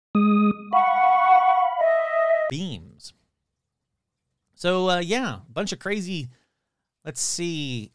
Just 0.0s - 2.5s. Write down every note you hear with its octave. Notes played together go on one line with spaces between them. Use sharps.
G#3 D#6
F5 F#5 B5 C#6
D#5 E5